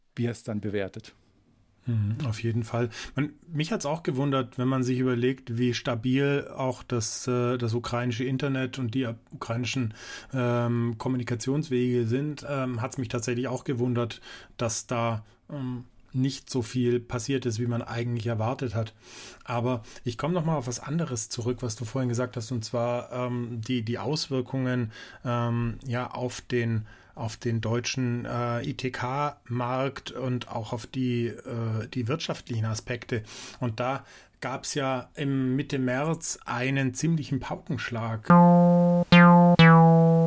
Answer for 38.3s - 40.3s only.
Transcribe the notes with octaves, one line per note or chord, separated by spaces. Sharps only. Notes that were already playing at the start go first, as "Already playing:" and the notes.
Already playing: F3
F3
E3